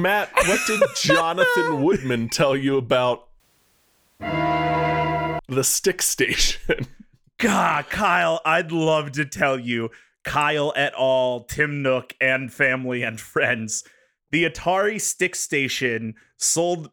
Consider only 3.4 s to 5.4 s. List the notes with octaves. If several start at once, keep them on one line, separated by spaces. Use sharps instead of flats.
D#2 D#3 E4 B4 F5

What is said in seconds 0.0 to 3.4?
Matt, what did Jonathan Woodman tell you about